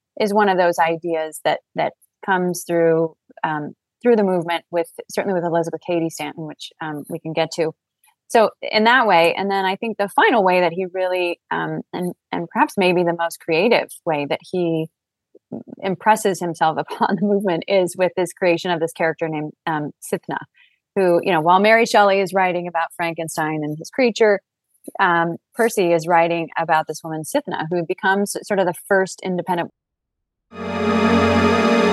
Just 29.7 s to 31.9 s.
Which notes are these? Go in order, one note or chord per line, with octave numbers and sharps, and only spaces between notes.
F#2 A3 A#3 G#4 D5 D#6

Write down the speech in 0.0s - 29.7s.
is one of those ideas that that comes through um, through the movement with certainly with Elizabeth Cady Stanton, which um, we can get to. So in that way, and then I think the final way that he really um, and and perhaps maybe the most creative way that he impresses himself upon the movement is with this creation of this character named um, Cythna, who you know while Mary Shelley is writing about Frankenstein and his creature, um, Percy is writing about this woman Cythna, who becomes sort of the first independent